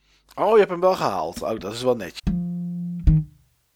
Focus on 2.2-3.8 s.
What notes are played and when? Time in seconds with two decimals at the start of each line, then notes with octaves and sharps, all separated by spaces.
2.27 F3
3.07 D#3